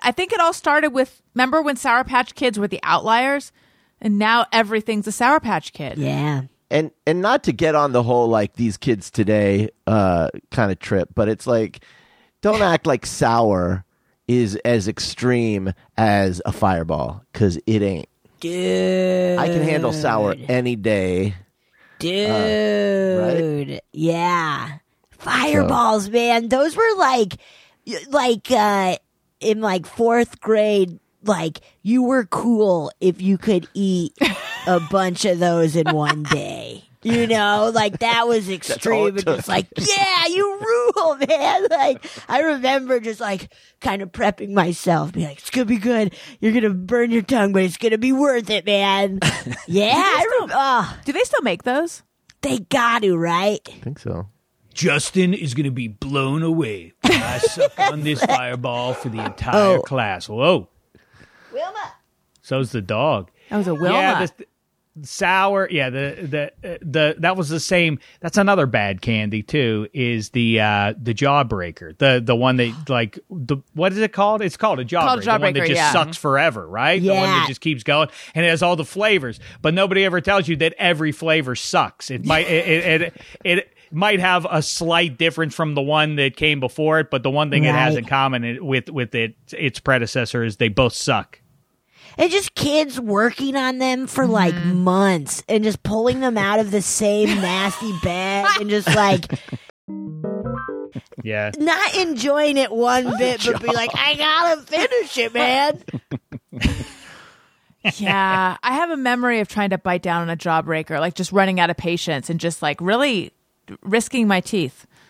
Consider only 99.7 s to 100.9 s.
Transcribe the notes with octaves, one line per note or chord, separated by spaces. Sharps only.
G3 D#4
D#3
G3 A3 G4 A4 B4 D#5
A#1 C3 A#3 B4 C5 E6
C6 D6 E6 G6
D4 G4 A4 B4